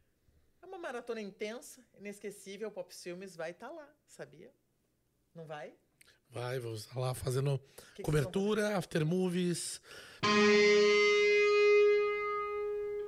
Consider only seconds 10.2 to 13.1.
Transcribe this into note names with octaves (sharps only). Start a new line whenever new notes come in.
G#4 C6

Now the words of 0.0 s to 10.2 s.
É uma maratona intensa, inesquecível, o Pop Filmes vai estar lá, sabia? Não vai? Vai, vou estar lá fazendo que cobertura, after movies,